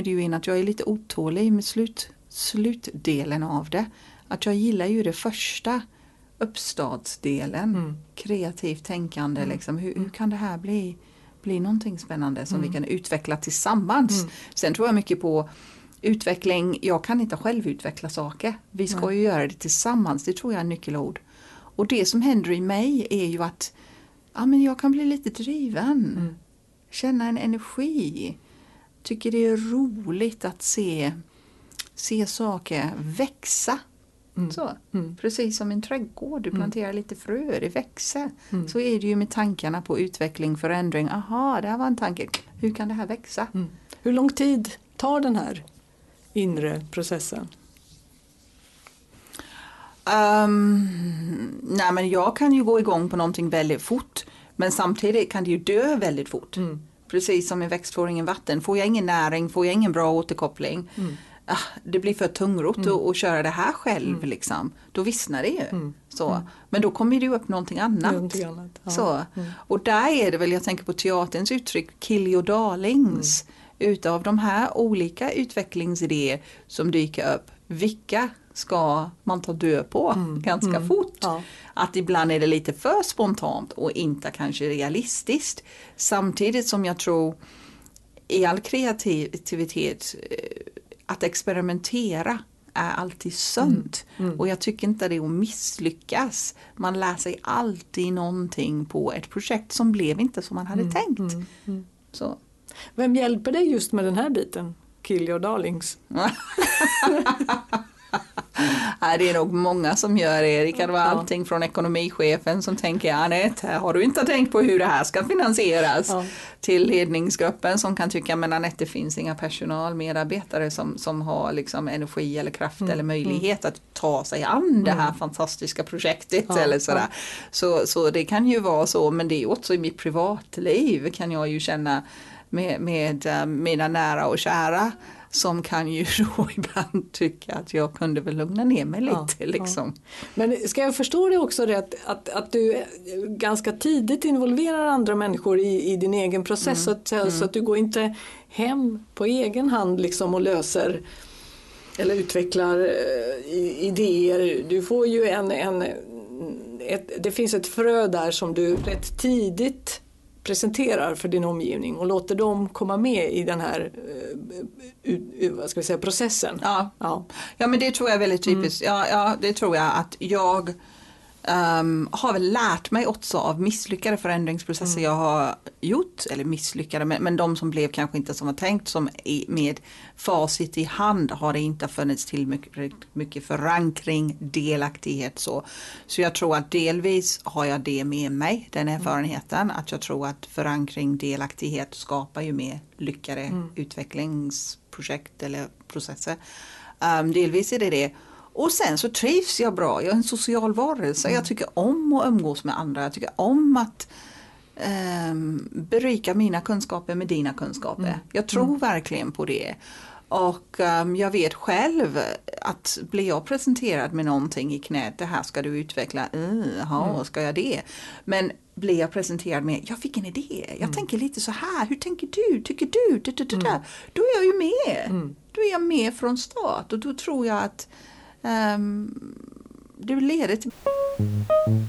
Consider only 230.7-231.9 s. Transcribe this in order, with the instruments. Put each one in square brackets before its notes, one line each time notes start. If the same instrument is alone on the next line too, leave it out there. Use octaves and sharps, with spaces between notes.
[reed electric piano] C#5
G#2
D#5
A2